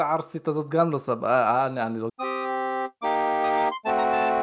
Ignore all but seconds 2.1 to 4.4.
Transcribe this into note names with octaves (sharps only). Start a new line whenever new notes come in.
C4 G4 D#6
A#3 D#4 G4 D6
D#6
D6
C6
A3 C4 F#4 A5
A#5
A5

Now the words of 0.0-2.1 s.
הערסית הזאת גם לא סבבה. אה, אני, אני לא